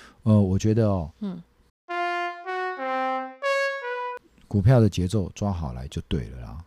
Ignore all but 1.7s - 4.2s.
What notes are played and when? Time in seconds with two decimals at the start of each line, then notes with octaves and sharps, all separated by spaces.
1.90 F4
2.46 F#4
2.78 C4
3.43 C#5
3.82 B4